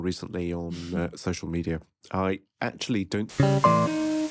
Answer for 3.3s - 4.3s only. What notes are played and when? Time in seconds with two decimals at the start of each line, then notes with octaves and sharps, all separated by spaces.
3.40 C#3 G3
3.64 A2 E3 A3 D5 C6
3.87 D#4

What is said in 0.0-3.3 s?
recently on uh, social media. I actually don't